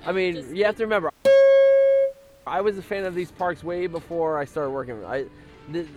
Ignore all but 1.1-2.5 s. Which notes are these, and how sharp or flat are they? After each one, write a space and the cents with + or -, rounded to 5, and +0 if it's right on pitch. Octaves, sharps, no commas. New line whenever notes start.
C#5 -30